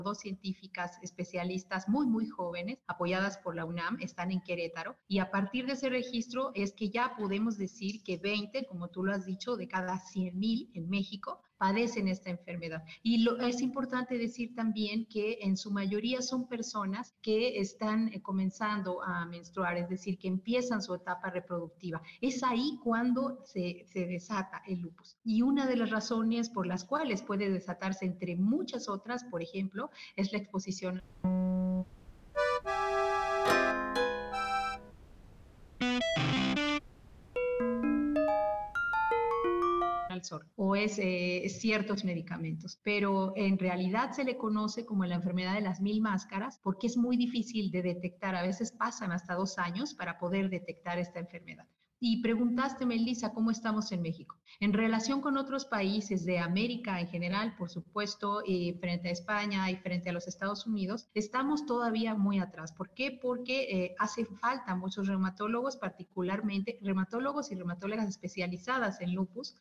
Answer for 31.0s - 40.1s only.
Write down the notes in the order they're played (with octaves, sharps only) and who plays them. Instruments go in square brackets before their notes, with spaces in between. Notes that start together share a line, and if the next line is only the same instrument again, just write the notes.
[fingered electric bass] F#3
[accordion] B4 D5
G4 E5 G#5
[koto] G#3 C4 F4
B4 G#5
[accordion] G5 E6
[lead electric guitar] B3
E5
C3 D#3
G3 C4
D4
[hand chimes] B4
A#3
D4
D#5
G#5
F6
A5
A#4
C#6
F4
D6
F5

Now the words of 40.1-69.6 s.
al sol o es eh, ciertos medicamentos. Pero en realidad se le conoce como la enfermedad de las mil máscaras porque es muy difícil de detectar. A veces pasan hasta dos años para poder detectar esta enfermedad. Y preguntaste, Melissa, ¿cómo estamos en México? En relación con otros países de América en general, por supuesto, y frente a España y frente a los Estados Unidos, estamos todavía muy atrás. ¿Por qué? Porque eh, hace falta muchos reumatólogos, particularmente reumatólogos y reumatólogas especializadas en lupus,